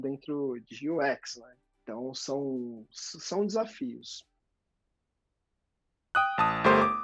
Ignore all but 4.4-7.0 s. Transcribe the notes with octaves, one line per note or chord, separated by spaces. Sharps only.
G5 D#6 F#6
A1 A5 D#6
G1 A3 G4 A#4 C5 C6
D6